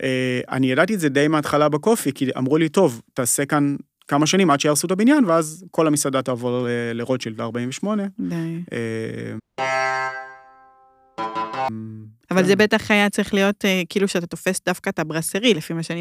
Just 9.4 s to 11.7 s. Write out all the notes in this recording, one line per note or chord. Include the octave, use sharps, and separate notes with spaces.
C3
A2
A2
C3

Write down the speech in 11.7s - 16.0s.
אבל כן. זה בטח היה צריך להיות אה, כאילו שאתה תופס דווקא את הברסרי, לפי מה שאני